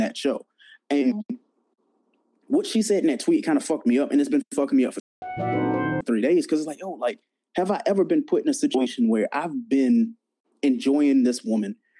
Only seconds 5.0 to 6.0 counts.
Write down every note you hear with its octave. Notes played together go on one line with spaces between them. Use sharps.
F#5
A#2 E3 F#3 D5 E5 F#5
C4 D4 D#4 A4 B4 C5
E4 C5
D#3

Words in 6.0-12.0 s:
three days because it's like, oh, like, have I ever been put in a situation where I've been enjoying this woman